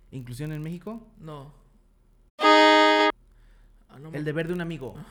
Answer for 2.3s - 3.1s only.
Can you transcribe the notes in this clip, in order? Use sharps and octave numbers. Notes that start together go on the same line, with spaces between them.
D#4 G#4